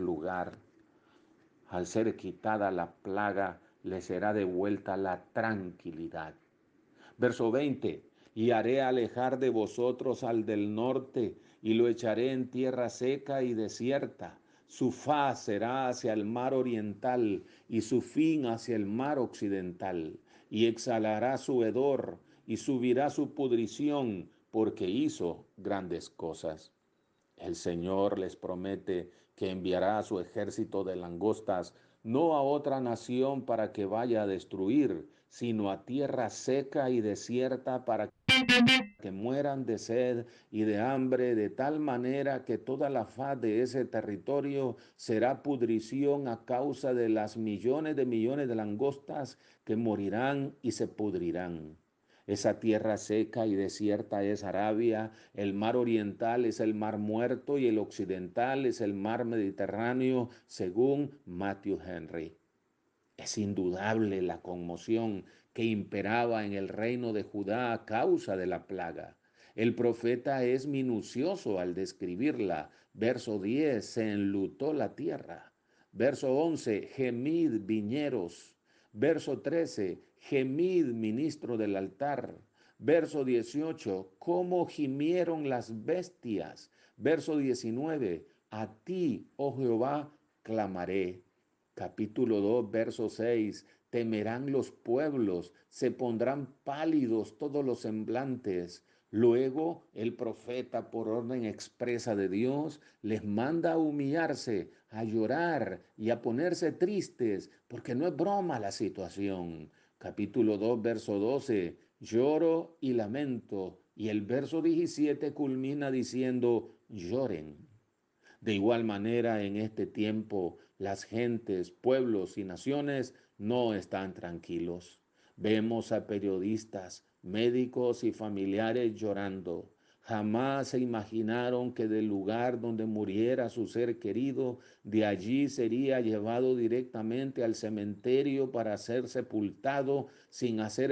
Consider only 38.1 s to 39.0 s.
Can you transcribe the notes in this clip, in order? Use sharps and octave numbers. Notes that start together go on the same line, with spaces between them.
C4
B3
C4